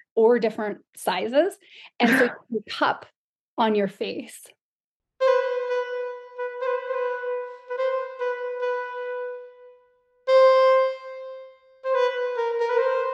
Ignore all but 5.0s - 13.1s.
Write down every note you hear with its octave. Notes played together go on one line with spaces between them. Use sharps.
C5
B4
B4
B4
C5
B4
C5
B4
B4
C5
B4
B4
C5
C5
B4
A#4
A#4
B4
C5